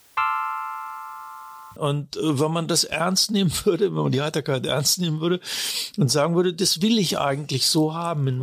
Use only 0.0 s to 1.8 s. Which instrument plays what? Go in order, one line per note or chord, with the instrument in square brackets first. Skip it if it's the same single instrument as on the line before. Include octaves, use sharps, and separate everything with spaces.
[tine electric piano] A5 C6 D6 E6 F6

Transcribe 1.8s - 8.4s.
Und äh, wenn man das ernst nehmen würde, wenn man die Heiterkeit ernst nehmen würde und sagen würde, das will ich eigentlich so haben in mhm.